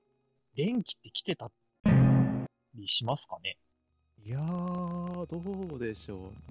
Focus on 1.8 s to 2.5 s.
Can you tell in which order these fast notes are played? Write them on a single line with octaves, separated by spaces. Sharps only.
G#3 F3 C3